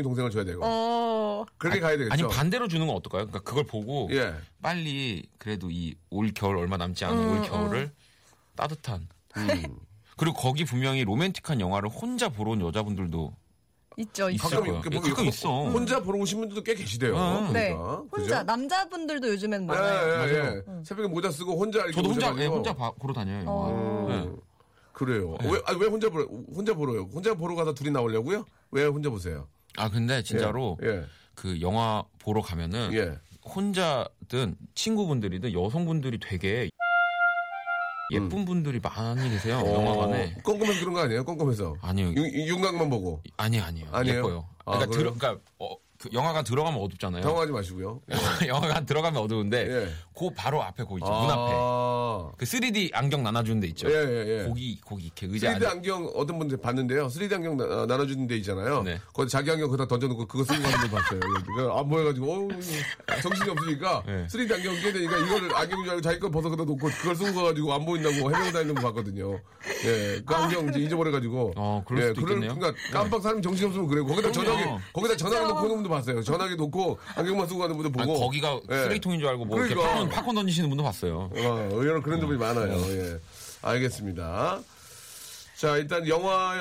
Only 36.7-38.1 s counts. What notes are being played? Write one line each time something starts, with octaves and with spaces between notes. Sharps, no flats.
F5
G5
F5
E6